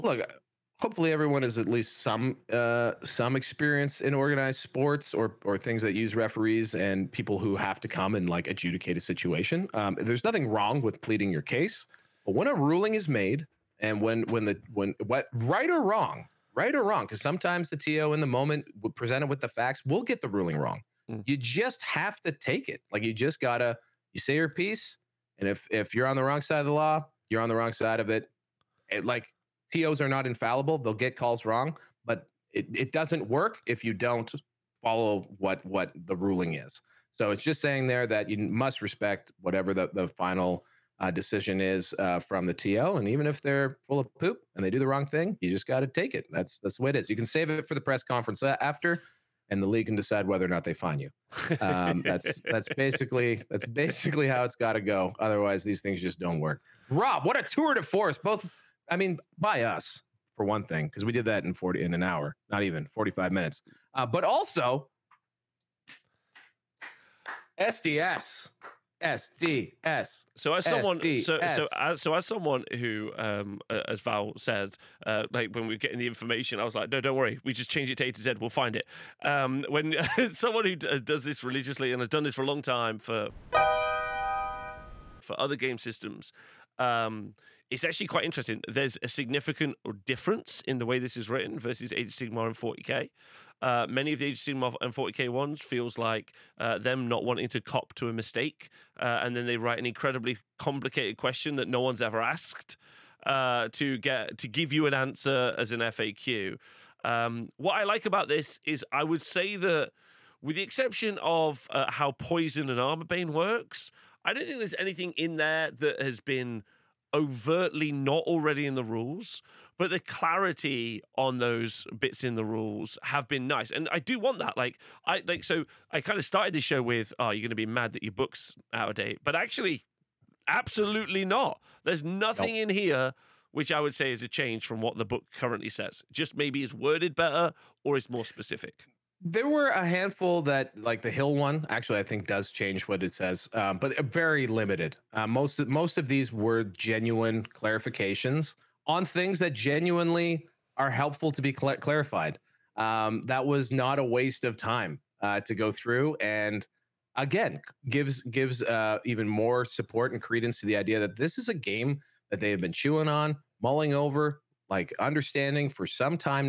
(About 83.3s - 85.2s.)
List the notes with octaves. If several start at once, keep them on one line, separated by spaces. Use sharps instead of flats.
B4 D#5 G5